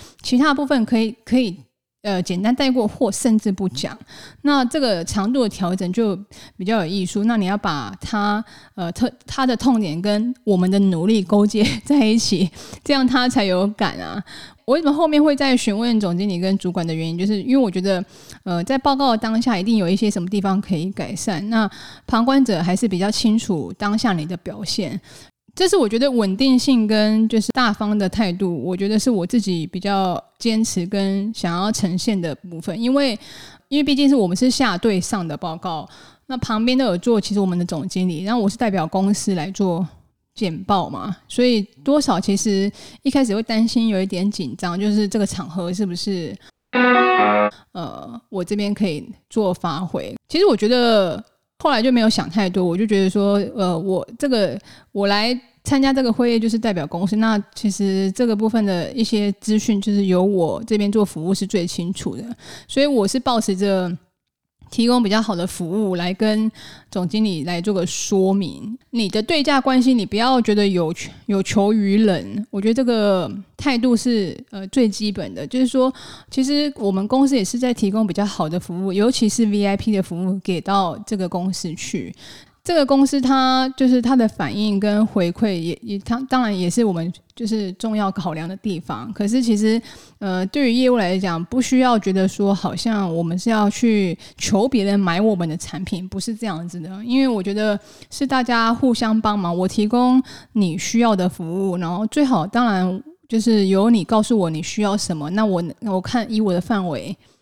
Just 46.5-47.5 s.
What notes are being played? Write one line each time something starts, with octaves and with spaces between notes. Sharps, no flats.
B3
F#4
G#2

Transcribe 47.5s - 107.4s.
呃我这边可以做发挥？其实我觉得后来就没有想太多，我就觉得说呃我这个我来参加这个会议就是代表公司，那其实这个部分的一些资讯就是由我这边做服务是最清楚的，所以我是抱持着。提供比较好的服务来跟总经理来做个说明，你的对价关系，你不要觉得有有求于人，我觉得这个态度是呃最基本的，就是说，其实我们公司也是在提供比较好的服务，尤其是 VIP 的服务给到这个公司去。这个公司它就是它的反应跟回馈也也它当然也是我们就是重要考量的地方。可是其实呃对于业务来讲，不需要觉得说好像我们是要去求别人买我们的产品，不是这样子的。因为我觉得是大家互相帮忙，我提供你需要的服务，然后最好当然就是由你告诉我你需要什么，那我我看以我的范围